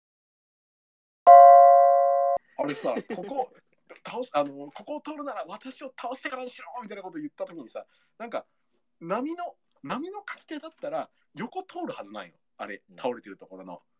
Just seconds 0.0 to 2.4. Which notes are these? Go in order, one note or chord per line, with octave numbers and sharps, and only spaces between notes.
C#5 F5 C6